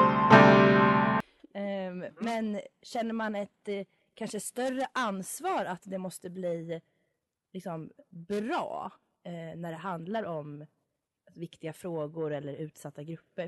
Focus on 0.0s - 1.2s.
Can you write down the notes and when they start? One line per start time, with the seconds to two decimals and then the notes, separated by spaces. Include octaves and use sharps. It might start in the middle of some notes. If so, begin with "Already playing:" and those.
Already playing: D2 C3 G3 A4 C5
0.30 D2 C3 G3 A4